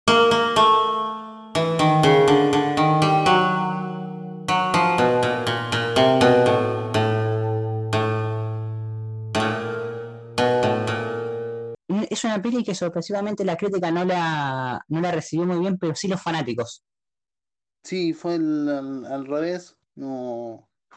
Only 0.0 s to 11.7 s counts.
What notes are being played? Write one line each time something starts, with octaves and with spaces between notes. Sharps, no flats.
A#3
A#3
A3
E3
D#3
C#3
D3
D3
D#3
G3
F#3
F#3
F3
B2
A#2
A#2
A#2
C3
B2
A2
A2
A2
A2
A#2
B2
A2
A#2